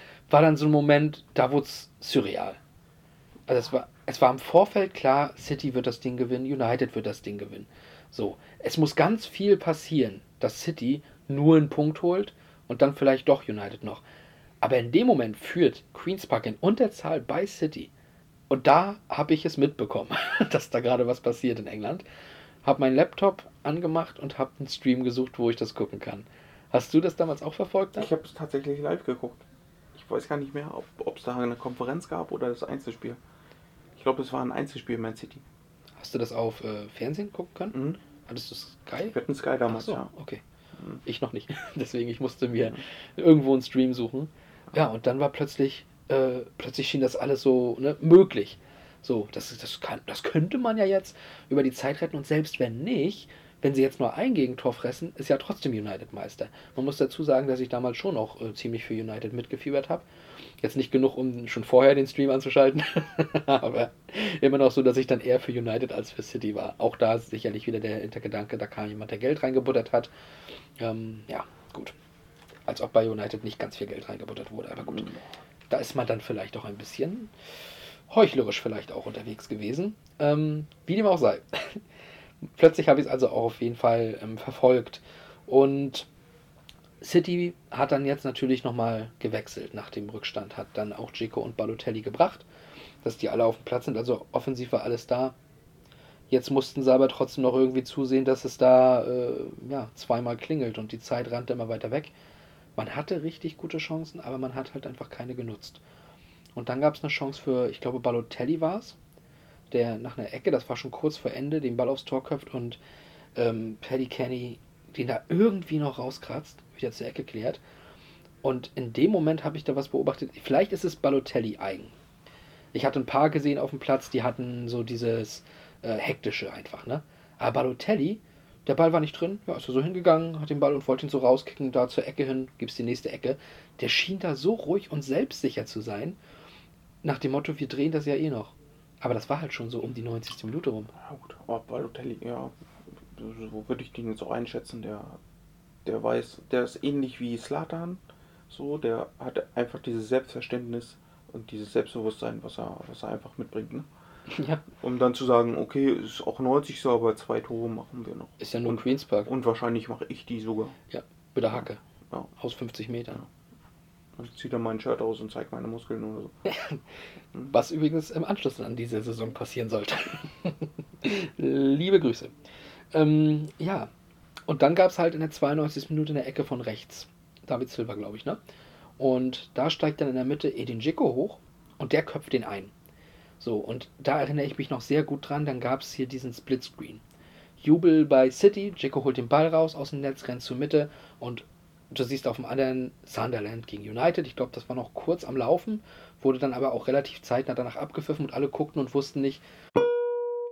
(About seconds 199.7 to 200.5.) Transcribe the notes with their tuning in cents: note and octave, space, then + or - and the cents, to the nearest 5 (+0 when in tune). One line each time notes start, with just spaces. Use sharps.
B4 -45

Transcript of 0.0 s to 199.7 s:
war dann so ein Moment, da wurde es surreal. Also es war, es war im Vorfeld klar, City wird das Ding gewinnen, United wird das Ding gewinnen. So, es muss ganz viel passieren, dass City nur einen Punkt holt und dann vielleicht doch United noch. Aber in dem Moment führt Queens Park in Unterzahl bei City. Und da habe ich es mitbekommen, dass da gerade was passiert in England. Habe meinen Laptop angemacht und habe einen Stream gesucht, wo ich das gucken kann. Hast du das damals auch verfolgt? dann? Ich habe es tatsächlich live geguckt. Ich weiß gar nicht mehr, ob es da eine Konferenz gab oder das Einzelspiel. Ich glaube, es war ein Einzelspiel Man City. Hast du das auf äh, Fernsehen gucken können? Mhm. Hattest du Sky? Wir hatten Sky Ach damals, so, ja. okay. Ich noch nicht. Deswegen, ich musste mir irgendwo einen Stream suchen. Ja, und dann war plötzlich, äh, plötzlich schien das alles so ne, möglich. So, das, das, kann, das könnte man ja jetzt über die Zeit retten und selbst wenn nicht, wenn sie jetzt nur ein Gegentor fressen, ist ja trotzdem United Meister. Man muss dazu sagen, dass ich damals schon auch äh, ziemlich für United mitgefiebert habe. Jetzt nicht genug, um schon vorher den Stream anzuschalten, aber immer noch so, dass ich dann eher für United als für City war. Auch da ist sicherlich wieder der Hintergedanke, da kam jemand, der Geld reingebuttert hat. Ähm, ja, gut. Als ob bei United nicht ganz viel Geld reingebuttert wurde, aber gut. Da ist man dann vielleicht auch ein bisschen heuchlerisch vielleicht auch unterwegs gewesen. Ähm, wie dem auch sei. Plötzlich habe ich es also auch auf jeden Fall ähm, verfolgt. Und City hat dann jetzt natürlich nochmal gewechselt nach dem Rückstand, hat dann auch Dzeko und Balotelli gebracht, dass die alle auf dem Platz sind. Also offensiv war alles da. Jetzt mussten sie aber trotzdem noch irgendwie zusehen, dass es da äh, ja, zweimal klingelt und die Zeit rannte immer weiter weg. Man hatte richtig gute Chancen, aber man hat halt einfach keine genutzt. Und dann gab es eine Chance für, ich glaube, Balotelli war es, der nach einer Ecke, das war schon kurz vor Ende, den Ball aufs Tor köpft und ähm, Paddy Kenny den da irgendwie noch rauskratzt, wieder zur Ecke klärt. Und in dem Moment habe ich da was beobachtet. Vielleicht ist es Balotelli eigen. Ich hatte ein paar gesehen auf dem Platz, die hatten so dieses äh, hektische einfach, ne? Aber Balotelli, der Ball war nicht drin, ja, ist er so hingegangen, hat den Ball und wollte ihn so rauskicken, da zur Ecke hin, gibt's die nächste Ecke. Der schien da so ruhig und selbstsicher zu sein, nach dem Motto, wir drehen das ja eh noch. Aber das war halt schon so um die 90. Minute rum. Ja gut, aber Balotelli, ja, so würde ich den jetzt auch einschätzen, der, der weiß, der ist ähnlich wie Slatan, so, der hat einfach dieses Selbstverständnis und dieses Selbstbewusstsein, was er, was er einfach mitbringt, ne? Ja, Um dann zu sagen, okay, ist auch 90 so, aber zwei Tore machen wir noch. ist ja nur und, Queen's Park. Und wahrscheinlich mache ich die sogar. ja, mit der Hacke. Ja. Aus 50 Metern. Dann zieht er mein Shirt aus und zeigt meine Muskeln oder so. Was übrigens im Anschluss an diese Saison passieren sollte. Liebe Grüße. Ähm, ja, und dann gab es halt in der 92. Minute eine Ecke von rechts. David Silva, glaube ich, ne? Und da steigt dann in der Mitte Edin Dzeko hoch und der köpft den ein. So, und da erinnere ich mich noch sehr gut dran, dann gab es hier diesen Splitscreen. Jubel bei City, Dzeko holt den Ball raus aus dem Netz, rennt zur Mitte und du siehst auf dem anderen Sunderland gegen United. Ich glaube, das war noch kurz am Laufen, wurde dann aber auch relativ zeitnah danach abgepfiffen und alle guckten und wussten nicht,